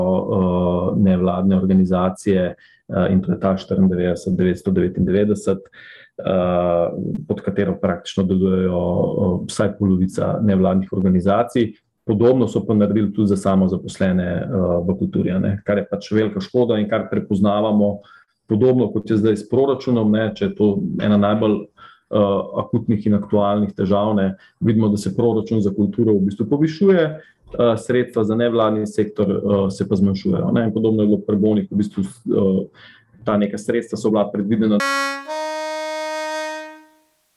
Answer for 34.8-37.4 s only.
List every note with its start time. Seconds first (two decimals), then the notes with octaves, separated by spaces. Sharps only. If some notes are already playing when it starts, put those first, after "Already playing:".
Already playing: C#4
35.28 D#4